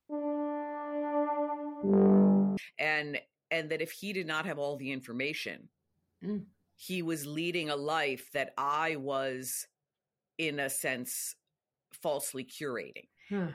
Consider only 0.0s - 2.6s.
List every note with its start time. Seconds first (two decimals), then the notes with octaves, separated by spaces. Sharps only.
0.11 D4
1.84 G1 G3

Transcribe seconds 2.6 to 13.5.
and and that if he did not have all the information, Mm. he was leading a life that I was, in a sense, falsely curating Huh.